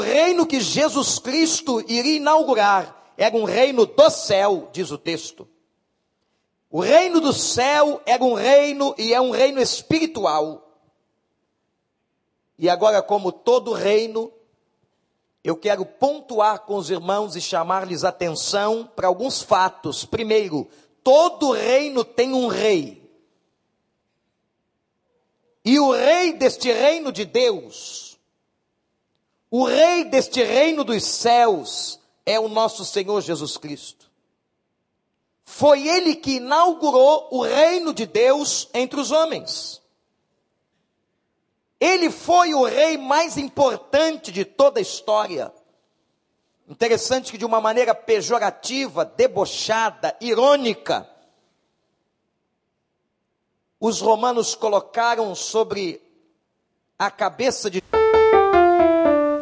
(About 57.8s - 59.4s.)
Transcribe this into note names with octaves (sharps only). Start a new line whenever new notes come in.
A4
A4
G4
F4
E4
D4